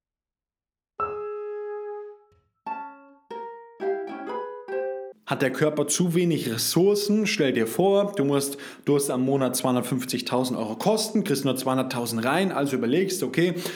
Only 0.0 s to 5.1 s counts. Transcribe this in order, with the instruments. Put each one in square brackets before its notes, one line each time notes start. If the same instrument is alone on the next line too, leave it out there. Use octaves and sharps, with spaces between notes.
[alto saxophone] G#4 [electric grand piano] E6
[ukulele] C#4 A5
A#4
E4 G4 F5
C#4 E4 G5
G#4 B4 B5
G4 C5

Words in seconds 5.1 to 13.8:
hat der Körper zu wenig Ressourcen? Stell dir vor, du musst, du hast am Monat 250.000 Euro Kosten, kriegst nur 200.000 rein, also überlegst, okay,